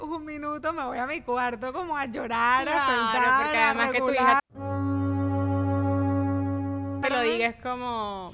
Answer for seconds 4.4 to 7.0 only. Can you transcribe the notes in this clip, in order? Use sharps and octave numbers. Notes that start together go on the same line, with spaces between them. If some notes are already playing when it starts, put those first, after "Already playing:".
G2 C#4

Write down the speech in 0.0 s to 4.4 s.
un minuto, me voy a mi cuarto como a llorar, a Claro, soltar, porque a además que tu hija